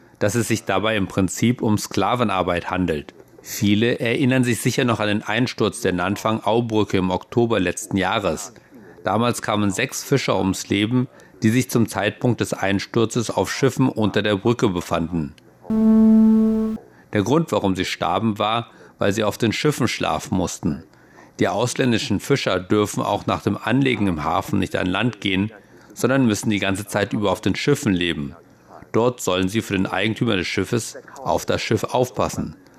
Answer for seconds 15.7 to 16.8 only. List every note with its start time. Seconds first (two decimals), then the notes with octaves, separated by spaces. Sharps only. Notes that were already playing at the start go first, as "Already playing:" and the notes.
Already playing: A3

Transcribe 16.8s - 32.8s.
Der Grund, warum sie starben, war, weil sie auf den Schiffen schlafen mussten. Die ausländischen Fischer dürfen auch nach dem Anlegen im Hafen nicht an Land gehen, sondern müssen die ganze Zeit über auf den Schiffen leben. Dort sollen sie für den Eigentümer des Schiffes auf das Schiff aufpassen.